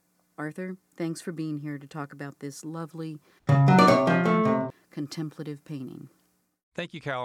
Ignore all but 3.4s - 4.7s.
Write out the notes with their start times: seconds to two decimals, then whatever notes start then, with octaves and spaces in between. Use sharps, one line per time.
3.49 C#3
3.68 F#3
3.79 D5
3.87 C3 C#5
4.07 F3
4.25 A3
4.45 C3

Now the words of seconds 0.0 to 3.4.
Arthur, thanks for being here to talk about this lovely